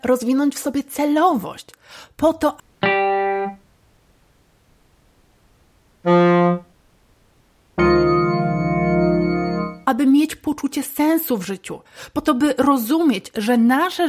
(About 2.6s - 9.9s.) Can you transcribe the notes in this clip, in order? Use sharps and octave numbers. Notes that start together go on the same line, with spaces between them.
G3 G4
F3
C#2 D#3 F3 F4 D#5 C#7